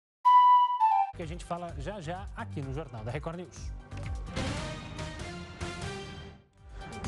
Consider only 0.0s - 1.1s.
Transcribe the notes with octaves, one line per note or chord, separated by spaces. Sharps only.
B5
A5
G5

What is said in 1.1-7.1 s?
que a gente fala já já aqui no Jornal da Record News. O